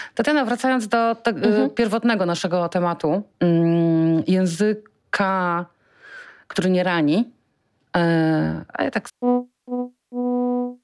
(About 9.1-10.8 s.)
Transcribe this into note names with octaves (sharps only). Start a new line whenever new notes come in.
B3
B3
B3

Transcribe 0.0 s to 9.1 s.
Tatiana, wracając do te, Mhm. pierwotnego naszego tematu, mm, języka, który nie rani, e, a ja tak